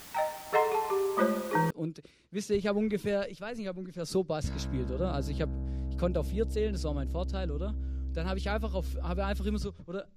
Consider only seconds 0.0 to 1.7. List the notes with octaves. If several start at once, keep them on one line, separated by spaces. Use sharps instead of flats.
D#5 G5 A#5
G#4 A4 D#5 F#5 A#5 C6
G#4 A5
G4
G#3 A3 F4 C5 C#5
E3 D#4 G#4